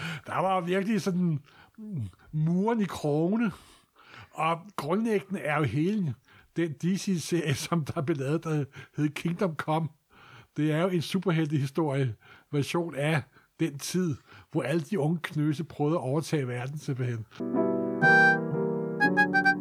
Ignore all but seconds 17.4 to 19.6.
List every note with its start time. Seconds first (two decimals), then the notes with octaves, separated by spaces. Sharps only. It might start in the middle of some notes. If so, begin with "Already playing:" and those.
Already playing: B2 G3 B3 E4
17.53 B2 G3 B3 E4
18.02 E3 G3 A#3 G5
18.51 E3 G3 A#3
19.01 G2 D3 F#3 G#5
19.17 G#5
19.34 G5
19.45 G5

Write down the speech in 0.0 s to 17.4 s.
Der var virkelig sådan mm, muren i krogene. Og grundlæggende er jo hele den DC-serie, som der blev lavet, der hed Kingdom Come. Det er jo en superheltehistorie version af den tid, hvor alle de unge knøse prøvede at overtage verden simpelthen.